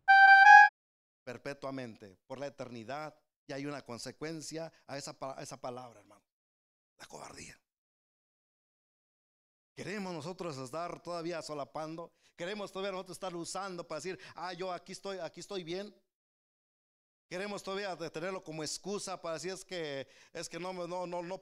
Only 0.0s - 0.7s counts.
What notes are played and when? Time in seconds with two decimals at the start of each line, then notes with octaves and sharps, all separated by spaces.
0.09 G5
0.27 G5
0.45 G#5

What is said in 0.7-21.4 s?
perpetuamente, por la eternidad. Y hay una consecuencia a esa, a esa palabra, hermano, la cobardía. Queremos nosotros estar todavía solapando. Queremos todavía nosotros estar usando para decir, ah, yo aquí estoy, aquí estoy bien. Queremos todavía tenerlo como excusa para decir es que es que no, no, no, no